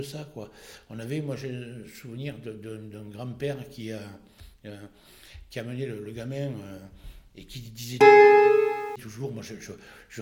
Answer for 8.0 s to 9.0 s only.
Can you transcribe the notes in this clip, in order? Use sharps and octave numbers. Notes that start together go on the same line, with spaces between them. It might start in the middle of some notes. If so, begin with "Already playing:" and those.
G#4 A4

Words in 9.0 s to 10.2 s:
toujours, moi je, je,